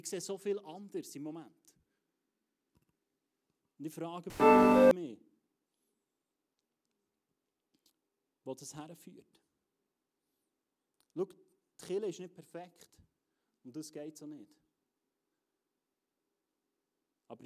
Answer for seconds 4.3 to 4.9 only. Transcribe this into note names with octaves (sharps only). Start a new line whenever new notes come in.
B2 G3 D4 A4 A5
C5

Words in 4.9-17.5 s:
mich, wo das herführt. Schau, die Kirche ist nicht perfekt und das geht so nicht. Aber